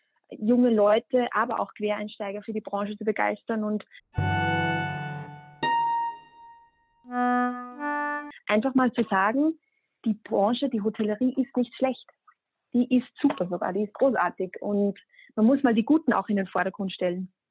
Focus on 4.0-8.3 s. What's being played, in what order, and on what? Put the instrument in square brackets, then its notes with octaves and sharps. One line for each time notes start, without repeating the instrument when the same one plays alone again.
[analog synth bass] G2 [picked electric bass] D3 F#3 [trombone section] E3 [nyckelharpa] F#5 A5
[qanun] A#5
[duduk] B3
D4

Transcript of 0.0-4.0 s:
junge Leute, aber auch Quereinsteiger für die Branche zu begeistern und